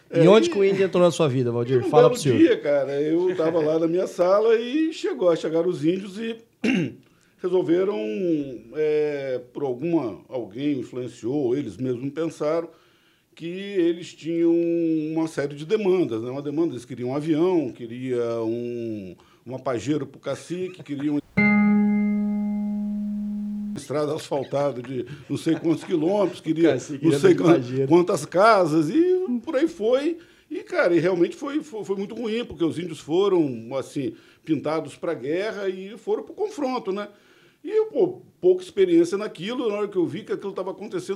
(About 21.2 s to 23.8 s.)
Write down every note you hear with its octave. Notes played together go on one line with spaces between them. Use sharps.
G#3 C7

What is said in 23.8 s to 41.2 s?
estrada asfaltada de não sei quantos quilômetros, queriam não sei quantas casas, e por aí foi. E, cara, e realmente foi, foi, foi, muito ruim, porque os índios foram, assim, pintados para a guerra e foram para o confronto, né? E eu, pô, pouca experiência naquilo, na hora que eu vi que aquilo estava acontecendo,